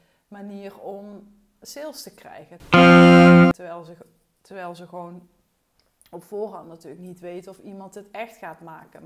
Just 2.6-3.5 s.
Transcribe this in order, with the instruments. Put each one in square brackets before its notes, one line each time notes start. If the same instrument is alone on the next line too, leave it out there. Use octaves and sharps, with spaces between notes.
[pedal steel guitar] F3 [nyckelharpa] C4 F5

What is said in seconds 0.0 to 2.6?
manier om sales te krijgen.